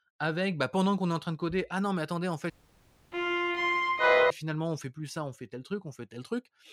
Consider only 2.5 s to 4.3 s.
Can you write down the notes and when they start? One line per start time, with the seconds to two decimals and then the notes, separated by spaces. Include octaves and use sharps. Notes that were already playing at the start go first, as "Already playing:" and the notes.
3.12 F4
3.56 C6
3.99 C2 A#2 B4 D#5 C6